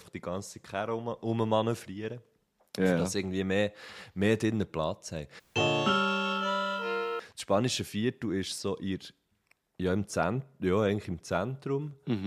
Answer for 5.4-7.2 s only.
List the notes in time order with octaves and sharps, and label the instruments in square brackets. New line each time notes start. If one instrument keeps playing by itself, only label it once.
[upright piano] A#2 D3 D#5 [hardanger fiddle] C#5 A5 [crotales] E7 G7
[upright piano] G3 F7 G7 [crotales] E6 F6
[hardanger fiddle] D5 B5
F4 A#4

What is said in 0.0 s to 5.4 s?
einfach die ganze Karre um, ummanövrieren. Ja. Dass irgendwie mehr, mehr drinnen Platz haben.